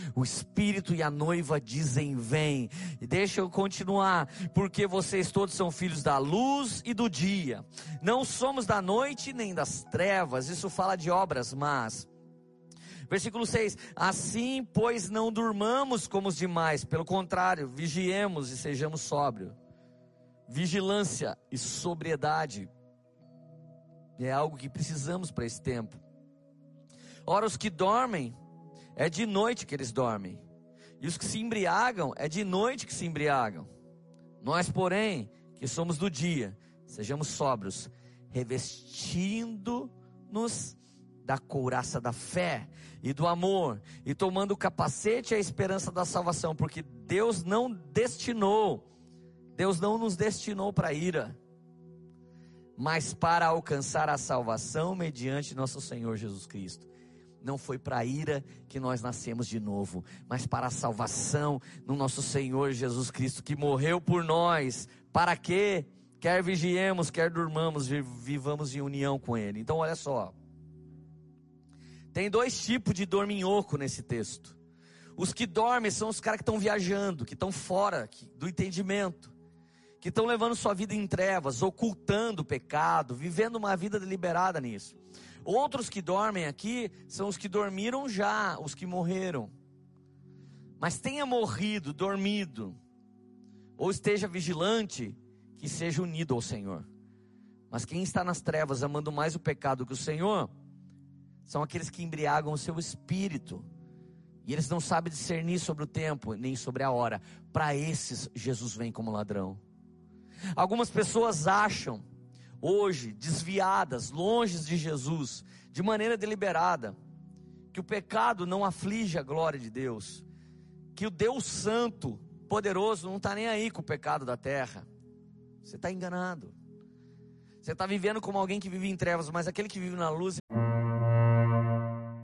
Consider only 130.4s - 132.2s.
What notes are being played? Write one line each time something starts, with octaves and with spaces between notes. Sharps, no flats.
A#2
A#2